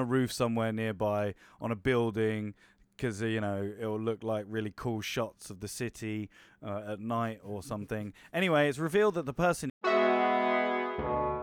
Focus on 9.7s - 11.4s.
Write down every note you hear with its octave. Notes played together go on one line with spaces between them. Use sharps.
G#3 B3 F#4 G#4 E5
D2 B2